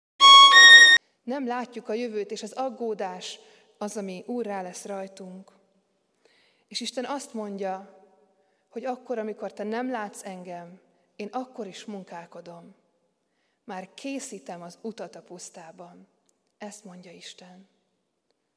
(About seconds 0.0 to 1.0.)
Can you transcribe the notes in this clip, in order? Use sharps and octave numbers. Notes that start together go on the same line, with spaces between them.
C#6
A#6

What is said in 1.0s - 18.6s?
Nem látjuk a jövőt, és az aggódás az, ami úrrá lesz rajtunk. És Isten azt mondja, hogy akkor, amikor te nem látsz engem, én akkor is munkálkodom. Már készítem az utat a pusztában. Ezt mondja Isten.